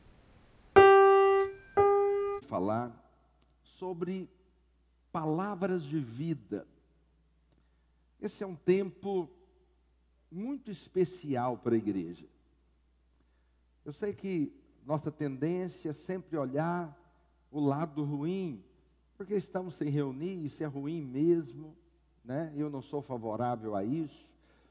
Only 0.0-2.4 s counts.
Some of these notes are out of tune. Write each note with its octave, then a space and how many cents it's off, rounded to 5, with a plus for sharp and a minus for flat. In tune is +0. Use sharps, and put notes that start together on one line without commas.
G4 -5
G4 +45